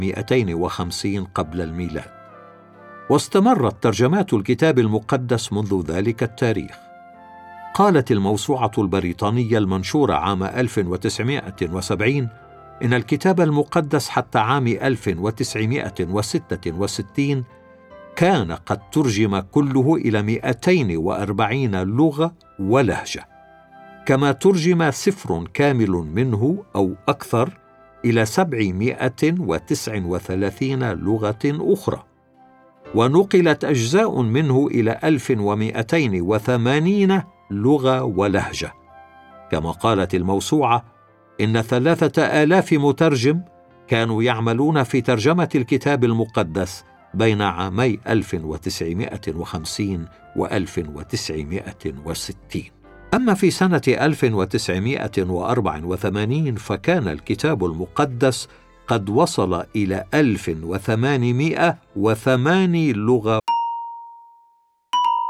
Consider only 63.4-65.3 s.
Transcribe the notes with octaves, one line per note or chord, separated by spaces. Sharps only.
A#5
B5
A#5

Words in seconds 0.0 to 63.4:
250 قبل الميلاد. واستمرت ترجمات الكتاب المقدس منذ ذلك التاريخ. قالت الموسوعة البريطانية المنشورة عام 1970 إن الكتاب المقدس حتى عام 1966 كان قد ترجم كله إلى 240 لغة ولهجة كما ترجم سفر كامل منه أو أكثر إلى 739 لغة أخرى. ونقلت أجزاء منه إلى 1280 لغة ولهجة كما قالت الموسوعة إن ثلاثة آلاف مترجم كانوا يعملون في ترجمة الكتاب المقدس بين عامي 1950 و 1960 أما في سنة 1984 فكان الكتاب المقدس قد وصل إلى 1808 لغة